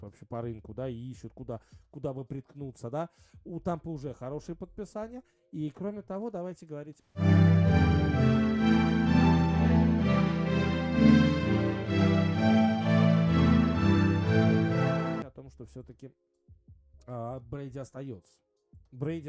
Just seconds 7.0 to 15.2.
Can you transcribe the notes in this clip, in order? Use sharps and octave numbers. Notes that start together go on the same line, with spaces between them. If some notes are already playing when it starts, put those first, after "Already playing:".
G2 E3 G3 D5
E2 D3 G3 G5
C3 A3 E5
E2 E3 A3 G5
E2 C3 E3 G3 A5
E2 E3 A3
C3 E3 G3 G4
E2 C3 G3 C5
E2 D3 A3 C5
A2 G3
G2 E3 G3 E5
A2 A3 G5
A2 E3 A3 D5
E2 C3 E3 A3 E5
G2 E3 G3 A5
A2 E3 A3 G5
C3 E3 A3 E5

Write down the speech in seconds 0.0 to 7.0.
вообще по рынку, да, и ищут, куда, куда бы приткнуться, да. У Тампа уже хорошие подписания. И, кроме того, давайте говорить